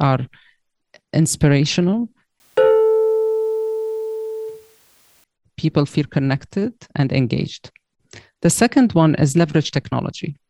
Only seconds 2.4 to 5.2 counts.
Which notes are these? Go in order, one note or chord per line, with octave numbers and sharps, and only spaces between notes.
A4 C5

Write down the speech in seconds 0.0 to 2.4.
are inspirational,